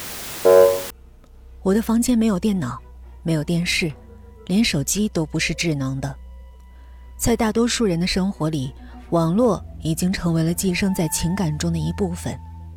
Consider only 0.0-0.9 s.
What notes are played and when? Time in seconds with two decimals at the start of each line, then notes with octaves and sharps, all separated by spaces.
0.45 F#2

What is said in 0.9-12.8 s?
我的房间没有电脑，没有电视，连手机都不是智能的。在大多数人的生活里，网络已经成为了寄生在情感中的一部分。